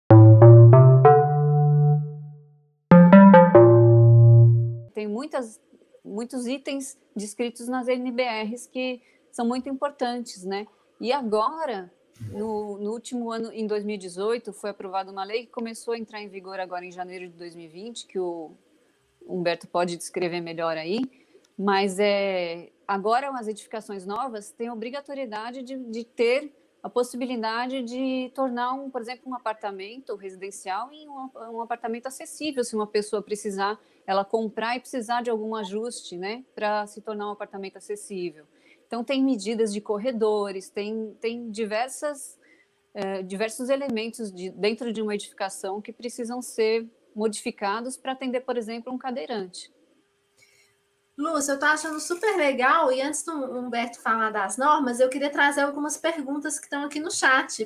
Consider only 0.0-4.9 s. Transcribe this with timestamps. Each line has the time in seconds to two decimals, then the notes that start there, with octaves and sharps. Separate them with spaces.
0.10 A2
0.42 A#2
0.73 C3
1.05 D3
2.91 F3
3.13 G3
3.34 F3
3.55 A#2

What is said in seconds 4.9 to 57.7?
Tem muitas, muitos itens descritos nas NBRs que são muito importantes, né? E agora, no, no, último ano, em 2018, foi aprovada uma lei que começou a entrar em vigor agora em janeiro de 2020, que o Humberto pode descrever melhor aí, mas é, agora as edificações novas têm obrigatoriedade de, de ter a possibilidade de tornar, um, por exemplo, um apartamento residencial em um, um, apartamento acessível, se uma pessoa precisar, ela comprar e precisar de algum ajuste, né, para se tornar um apartamento acessível. Então, tem medidas de corredores, tem, tem diversas, é, diversos elementos de, dentro de uma edificação que precisam ser modificados para atender, por exemplo, um cadeirante. Lúcia, eu estou achando super legal, e antes do Humberto falar das normas, eu queria trazer algumas perguntas que estão aqui no chat.